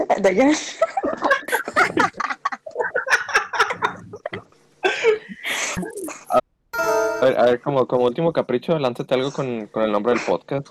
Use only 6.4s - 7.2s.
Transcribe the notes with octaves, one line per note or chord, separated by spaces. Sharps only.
D#4 E4 A4 A#4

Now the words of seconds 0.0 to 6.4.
a Dayan. A